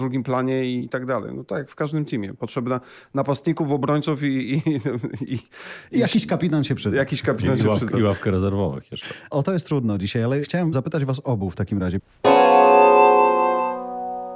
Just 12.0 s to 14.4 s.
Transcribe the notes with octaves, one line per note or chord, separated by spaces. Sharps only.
F#3 B3 C#4 F4 G#4 C5 A5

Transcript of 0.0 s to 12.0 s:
drugim planie i, tak dalej. No tak jak w każdym teamie. Potrzebna napastników, obrońców i, i, i, I jakiś kapitan się przyda. jakiś I, kapitan i, się ławkę, przyda. I ławkę rezerwowych jeszcze. O, to jest trudno dzisiaj, ale chciałem zapytać was obu w takim razie.